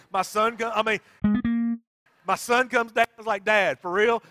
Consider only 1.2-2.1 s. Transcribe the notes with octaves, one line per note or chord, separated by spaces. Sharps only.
G#3
B3
A#3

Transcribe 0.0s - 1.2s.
My son, comes, I mean,